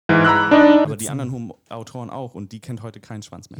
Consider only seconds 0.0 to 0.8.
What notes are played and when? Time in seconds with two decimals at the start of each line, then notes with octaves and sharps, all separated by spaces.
0.09 G#2 E3
0.25 A#5 B5 E6 F#6
0.51 D4 D#4 D5 D#5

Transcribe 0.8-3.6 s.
Aber die anderen Hum Autoren auch und die kennt heute keinen Schwanz mehr.